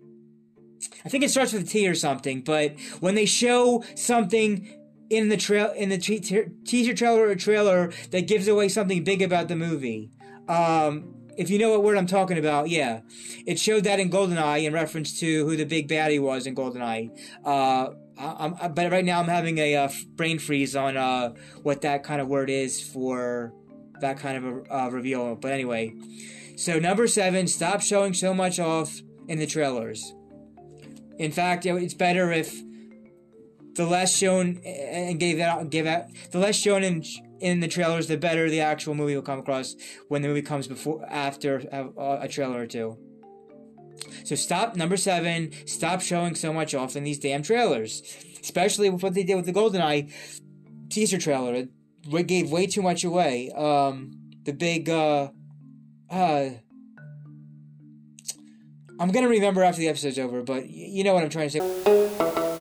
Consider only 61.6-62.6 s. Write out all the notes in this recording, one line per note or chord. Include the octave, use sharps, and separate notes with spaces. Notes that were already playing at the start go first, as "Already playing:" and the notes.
Already playing: F#3
G#3
E3
E3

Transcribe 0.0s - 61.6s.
I think it starts with a T or something, but when they show something in the trail in the te- te- teaser trailer or trailer that gives away something big about the movie. Um, if you know what word I'm talking about, yeah, it showed that in GoldenEye in reference to who the big baddie was in GoldenEye. Uh, I, I, but right now I'm having a uh, brain freeze on uh, what that kind of word is for that kind of a uh, reveal. But anyway, so number seven, stop showing so much off in the trailers. In fact, it's better if the less shown and gave that give out the less shown in in the trailers, the better the actual movie will come across when the movie comes before after a, a trailer or two. So stop number seven. Stop showing so much off in these damn trailers, especially with what they did with the GoldenEye teaser trailer. It gave way too much away. Um, the big uh, uh, I'm gonna remember after the episode's over, but you know what I'm trying to say